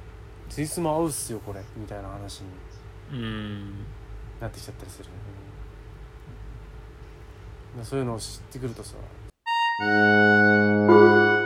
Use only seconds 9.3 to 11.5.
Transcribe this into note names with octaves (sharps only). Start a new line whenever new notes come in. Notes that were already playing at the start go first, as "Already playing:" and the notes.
A#5
G#2 F#5
F4 G#4 F#5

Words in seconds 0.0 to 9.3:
ついつも合うっすよこれみたいな話にうん。なってきちゃったりする、うんそういうのを知ってくるとさ